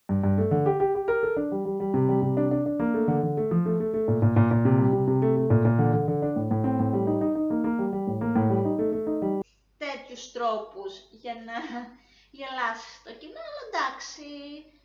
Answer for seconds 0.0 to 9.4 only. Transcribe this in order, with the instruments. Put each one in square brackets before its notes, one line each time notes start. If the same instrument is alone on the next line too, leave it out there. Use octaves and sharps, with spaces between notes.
[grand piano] G2
G2
A3
D3
G4
G4
G4
A#4
A4
D4
G3
G3
G3
C3
G3
C3
D4
D4
D4
A#3
A3
D3
D3
A3
F3
A3
A3
A3
A#2
A#2
A#2
A#2
C3
G3
C3
C3
A3
A3
A#2
A#2
D3
D3
D3
D4
A2
A2
C4
A2
G3
D#4
D#4
D#4
A#3
A#3
G3
G3
A2
A#3
A2
G3
D#4
A3
A3
D#4
G3